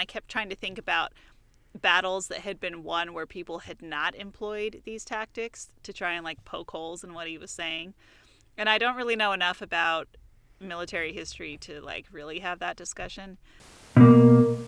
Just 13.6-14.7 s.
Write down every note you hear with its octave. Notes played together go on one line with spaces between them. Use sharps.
B2 A#3